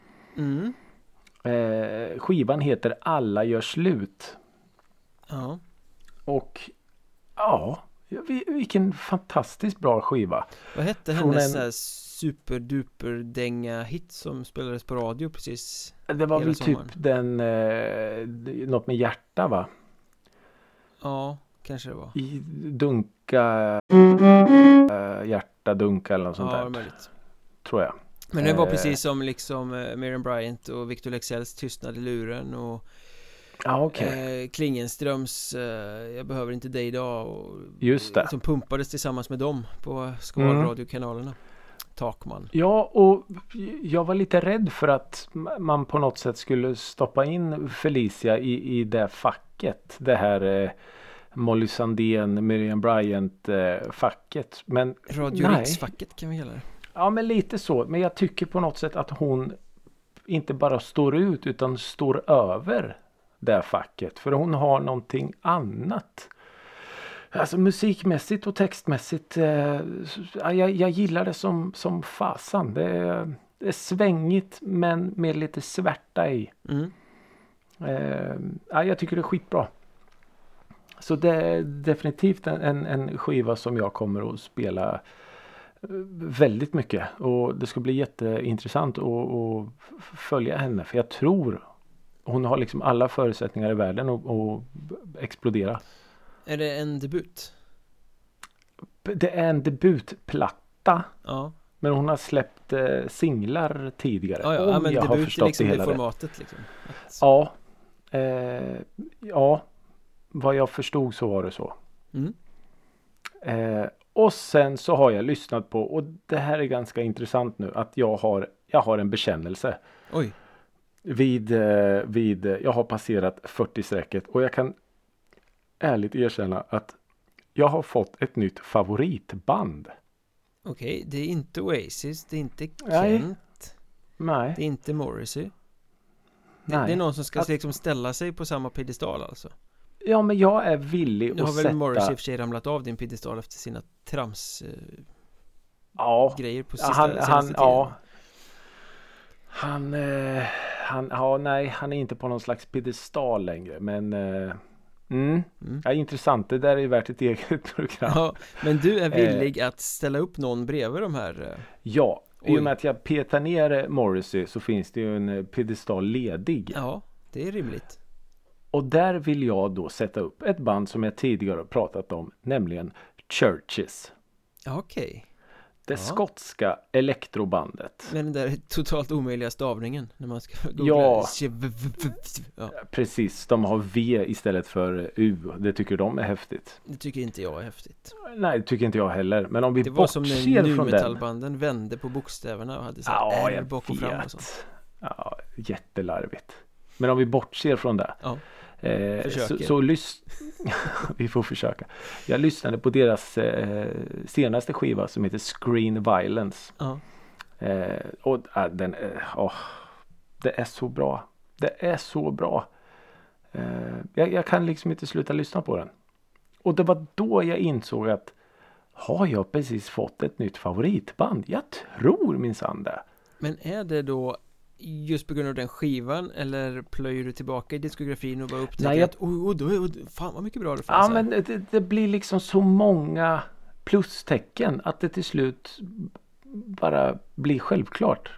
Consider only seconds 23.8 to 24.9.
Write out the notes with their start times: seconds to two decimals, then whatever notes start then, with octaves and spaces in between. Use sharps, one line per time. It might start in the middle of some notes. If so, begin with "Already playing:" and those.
23.91 F#3
24.20 G3
24.49 C#4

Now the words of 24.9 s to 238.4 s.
hjärta, dunka eller något sånt Ja, där. är möjligt Tror jag. Men det var Eh. precis som liksom eh, Miriam Bryant och Victor Leksells Tystnad i luren och Ja okej. eh, Klingenströms eh, Jag behöver inte dig idag och Just det. Som pumpades tillsammans med dem på Mm. skvalradiokanalerna Takman Ja och jag var lite rädd för att man på något sätt skulle stoppa in Felicia i, i det facket. Det här eh, Molly Sandén, Miriam Bryant eh, facket. Men Radio. Riksfacket kan vi kalla det Ja men lite så. Men jag tycker på något sätt att hon inte bara står ut utan står över det facket. För hon har någonting annat. Alltså musikmässigt och textmässigt. Eh, ja, jag, jag gillar det som, som fasan. Det är, det är svängigt men med lite svärta i. mm. Eh, ja, jag tycker det är skitbra. Så det är definitivt en, en, en skiva som jag kommer att spela eh, väldigt mycket. Och det ska bli jätteintressant att, att följa henne. För jag tror hon har liksom alla förutsättningar i världen att, att explodera. Är det en debut? Det är en debutplatta. Ja, Men hon har släppt eh, singlar tidigare. ja, ja, om ja men jag har debut är förstått liksom det det hela rätt. formatet liksom Att- Ja. Eh, ja. Vad jag förstod så var det så. mm. Eh, och sen så har jag lyssnat på och det här är ganska intressant nu att jag har, jag har en bekännelse. Oj, Vid, eh, vid, eh, jag har passerat 40-strecket och jag kan ärligt erkänna att jag har fått ett nytt favoritband. okej, det är inte Oasis, det är inte. Kent Nej, Det är inte Morrissey det, nej. det är någon som ska Att- liksom ställa sig på samma piedestal alltså Ja men jag är villig Nu att har väl sätta... Morrissey i och för sig ramlat av din piedestal efter sina trams eh, Ja, grejer på sista, han, han, tiden ja. Han, eh, han, ja nej, han är inte på någon slags piedestal längre. Men eh, mm, Mm. ja, intressant. Det där är värt ett eget program. Ja, men du är Eh. villig att ställa upp någon bredvid de här eh, Ja, i och med att jag petar ner eh, Morrissey så finns det ju en eh, piedestal ledig. Ja, det är rimligt Och där vill jag då sätta upp ett band som jag tidigare har pratat om, nämligen Churches. Okej Det Ja. skotska elektrobandet. Med den där totalt omöjliga stavningen när man ska googla Ja. ja, Precis, de har V istället för U. Det tycker de är häftigt. det tycker inte jag är häftigt Nej, det tycker inte jag heller. Men om vi Det var som bortser när från den. nu-metallbanden vände på bokstäverna och hade så Ja, R bak och fram och sånt. Ja, jättelarvigt. Men om vi bortser från det. Ja, Eh, så, så lys- Vi får försöka. Jag lyssnade på deras eh, senaste skiva som heter Screen Violence. ja, Eh, och äh, den åh, Det är så bra. Det är så bra. Eh, jag, jag kan liksom inte sluta lyssna på den. Och det var då jag insåg att Har jag precis fått ett nytt favoritband? Jag tror minsann det. Men är det då just på grund av den skivan eller plöjer du tillbaka i diskografin och bara upptäcker Nej, jag- att oh, oh, då, är- fan vad mycket bra det Ja fanns här. men det, det blir liksom så många plustecken att det till slut bara blir självklart.